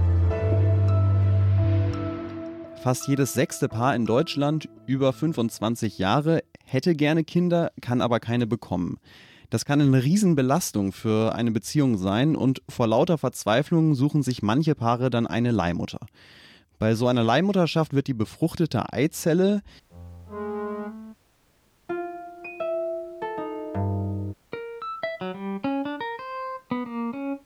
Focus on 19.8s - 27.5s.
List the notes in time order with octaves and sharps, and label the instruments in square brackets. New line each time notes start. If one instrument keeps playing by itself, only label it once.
[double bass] F2
[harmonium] G#3 [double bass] A3
[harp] F4
D#7
E5
A4
D#4
G2
[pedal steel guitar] A#4
E6
E5
F#3
G3
C#4
D4
A#4
C5
B3
A#3
C#4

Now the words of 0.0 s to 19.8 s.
Fast jedes sechste Paar in Deutschland über 25 Jahre hätte gerne Kinder, kann aber keine bekommen. Das kann eine Riesenbelastung für eine Beziehung sein und vor lauter Verzweiflung suchen sich manche Paare dann eine Leihmutter. Bei so einer Leihmutterschaft wird die befruchtete Eizelle